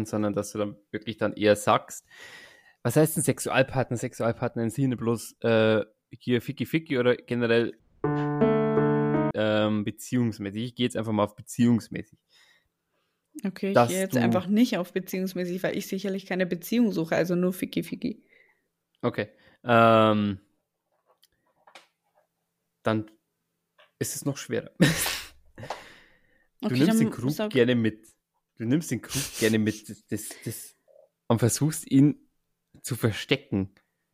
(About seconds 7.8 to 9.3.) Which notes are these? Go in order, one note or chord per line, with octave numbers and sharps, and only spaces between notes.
D3
A3
D3
D#4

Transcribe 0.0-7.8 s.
sondern dass du dann wirklich dann eher sagst, was heißt ein Sexualpartner? Sexualpartner im Sinne bloß äh, hier Ficky Ficky oder generell